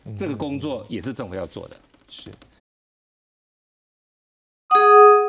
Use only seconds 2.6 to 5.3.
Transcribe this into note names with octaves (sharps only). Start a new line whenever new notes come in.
G#4 F#5 D#6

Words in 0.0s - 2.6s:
这个工作也是政府要做的。是。